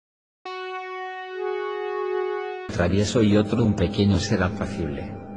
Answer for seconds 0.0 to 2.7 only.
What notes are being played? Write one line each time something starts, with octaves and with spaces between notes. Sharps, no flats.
F#4
G#4